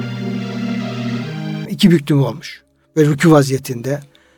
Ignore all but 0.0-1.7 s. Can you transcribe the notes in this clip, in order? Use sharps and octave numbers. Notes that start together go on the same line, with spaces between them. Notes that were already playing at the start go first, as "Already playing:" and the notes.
Already playing: B2 G3 A#3 F5
E5
D#5
D#3 G#3 G5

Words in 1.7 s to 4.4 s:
İki büktüm olmuş. Böyle rükü vaziyetinde.